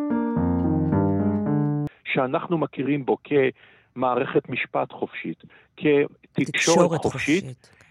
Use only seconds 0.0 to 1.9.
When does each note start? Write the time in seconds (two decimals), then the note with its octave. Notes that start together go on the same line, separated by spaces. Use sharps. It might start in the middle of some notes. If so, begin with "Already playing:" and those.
Already playing: D4
0.10 A#3
0.36 F2
0.64 D#3
0.92 G2
1.20 G#3
1.46 D3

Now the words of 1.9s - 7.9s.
שאנחנו מכירים בו כמערכת משפט חופשית, כתקשורת חופשית, חופשית,